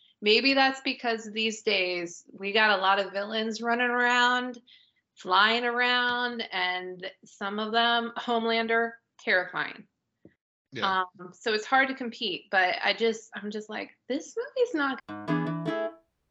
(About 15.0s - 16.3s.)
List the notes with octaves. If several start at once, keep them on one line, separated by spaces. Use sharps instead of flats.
G#2
E3 B3 D4 G#4
E3
A3 E4 G#4